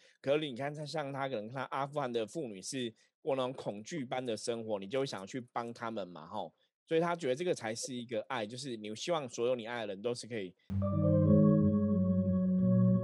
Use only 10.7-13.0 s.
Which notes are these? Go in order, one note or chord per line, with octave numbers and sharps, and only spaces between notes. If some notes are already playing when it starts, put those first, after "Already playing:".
Already playing: G2
D5
D#3
C5
G#3 C#5
G2
F#3
F#3
A#2 C#5